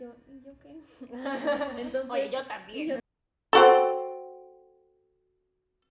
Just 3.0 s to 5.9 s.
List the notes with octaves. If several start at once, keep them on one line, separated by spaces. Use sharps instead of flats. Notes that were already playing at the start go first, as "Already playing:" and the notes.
C4 F#4 A4